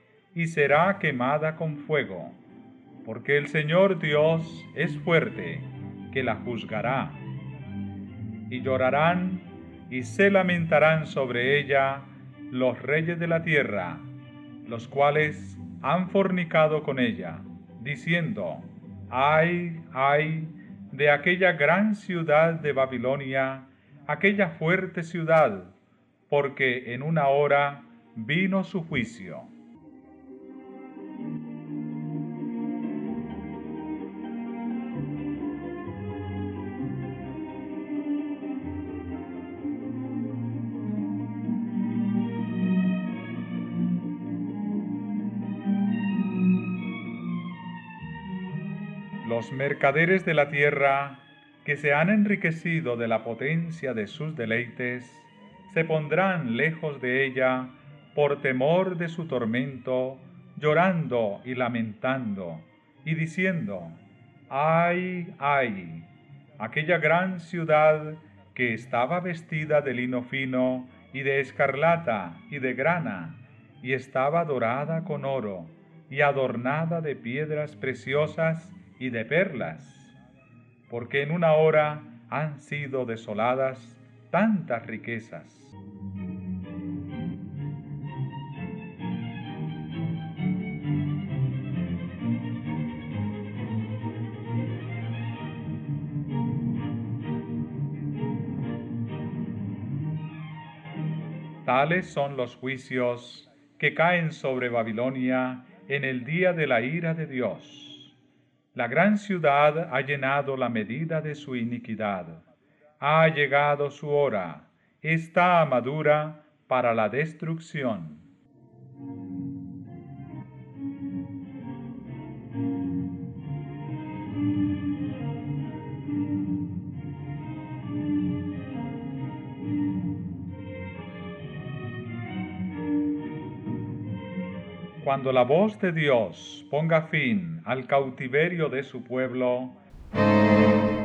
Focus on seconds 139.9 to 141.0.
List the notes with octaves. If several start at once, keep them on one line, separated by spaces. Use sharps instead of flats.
G#2 C#3 A3 D#4 A4 C5